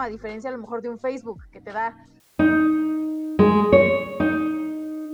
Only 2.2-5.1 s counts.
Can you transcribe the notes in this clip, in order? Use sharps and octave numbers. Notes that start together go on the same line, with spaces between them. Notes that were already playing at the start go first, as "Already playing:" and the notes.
D#4
G#3
C#5
D#4